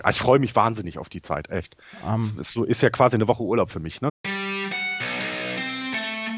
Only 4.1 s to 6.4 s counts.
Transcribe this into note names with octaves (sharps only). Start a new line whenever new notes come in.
G3
F#5
B1
B1
C4
A3